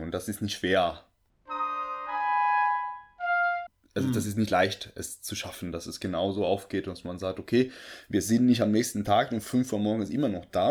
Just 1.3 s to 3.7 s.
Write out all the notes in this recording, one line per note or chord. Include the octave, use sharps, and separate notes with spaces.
D4 C5 A#5 D#6
G#5 B5
F5